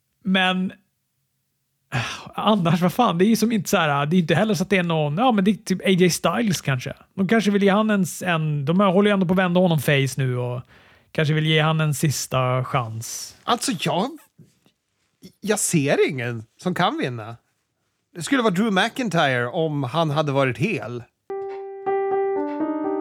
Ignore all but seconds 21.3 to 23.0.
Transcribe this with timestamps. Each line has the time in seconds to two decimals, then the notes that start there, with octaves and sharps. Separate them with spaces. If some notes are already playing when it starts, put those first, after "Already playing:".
Already playing: G4
21.86 G4
22.11 G4
22.36 D4
22.60 D#4
22.84 G4